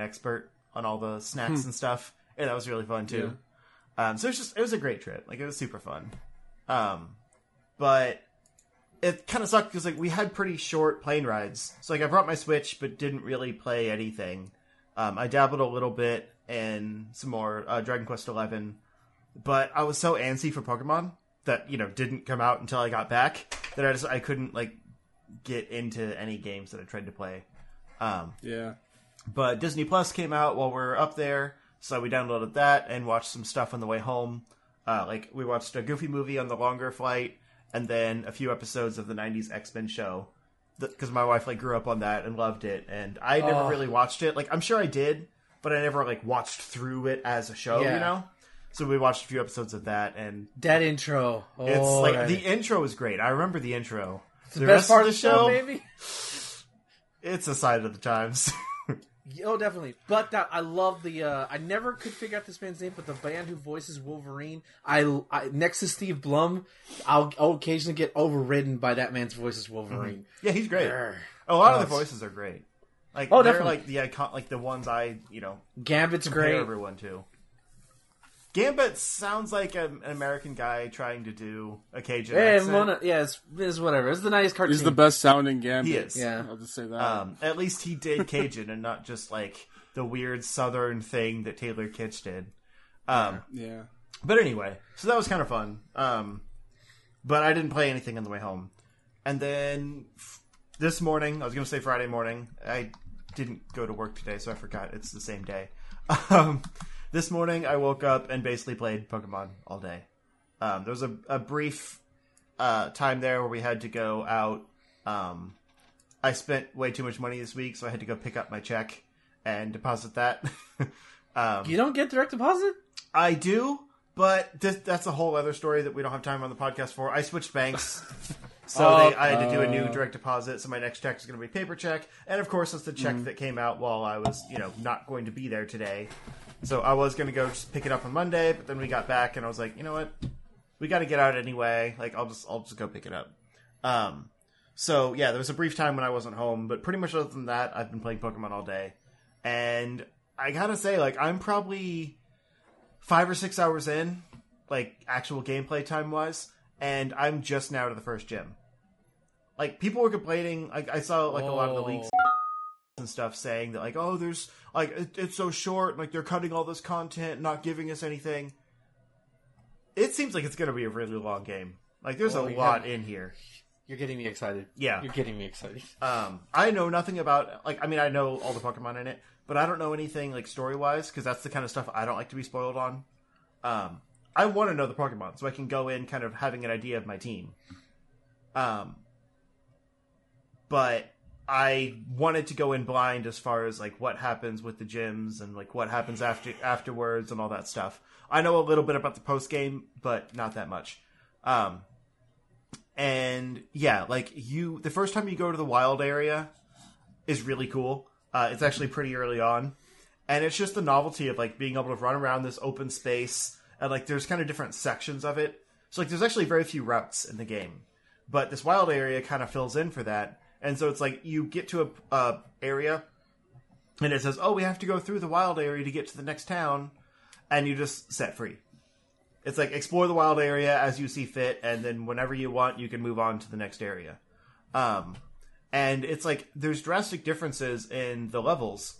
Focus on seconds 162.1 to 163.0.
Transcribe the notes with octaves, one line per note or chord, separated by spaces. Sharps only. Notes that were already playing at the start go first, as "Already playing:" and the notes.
F#5
F6
D#6